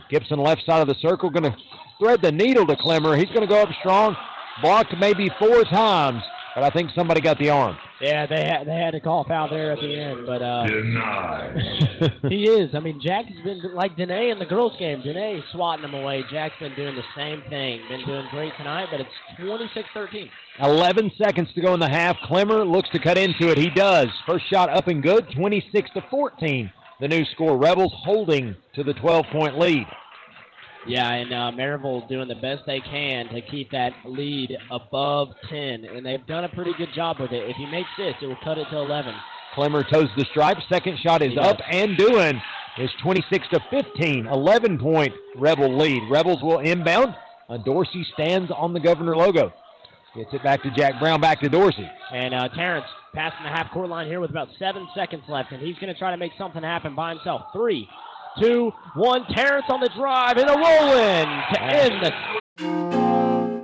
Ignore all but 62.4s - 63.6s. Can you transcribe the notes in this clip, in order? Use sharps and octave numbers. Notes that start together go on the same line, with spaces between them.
F3 D#4
A#2 A#3 C4 G#4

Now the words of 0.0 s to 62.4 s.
Gibson left side of the circle going to thread the needle to Clemmer. He's going to go up strong. Blocked maybe four times, but I think somebody got the arm. Yeah, they had they had to call foul there at the end, but uh, Denied. he is. I mean, Jack has been like Danae in the girls' game. Danae swatting him away. Jack's been doing the same thing. Been doing great tonight, but it's 26-13. 11 seconds to go in the half. Clemmer looks to cut into it. He does. First shot up and good. 26 to 14. The new score. Rebels holding to the 12-point lead. Yeah, and uh, Maryville doing the best they can to keep that lead above 10, and they've done a pretty good job with it. If he makes this, it will cut it to 11. Clemmer toes the stripe. Second shot is up and doing. It's 26 to 15. 11 point Rebel lead. Rebels will inbound. Uh, Dorsey stands on the Governor logo. Gets it back to Jack Brown. Back to Dorsey. And uh, Terrence passing the half court line here with about seven seconds left, and he's going to try to make something happen by himself. Three, two, one. Terrence on the drive and a roll in to end the